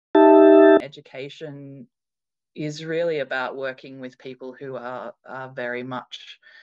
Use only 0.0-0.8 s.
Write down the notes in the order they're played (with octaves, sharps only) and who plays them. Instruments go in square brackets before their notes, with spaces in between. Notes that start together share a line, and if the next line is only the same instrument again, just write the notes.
[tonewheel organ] D#4 G4 E5 A5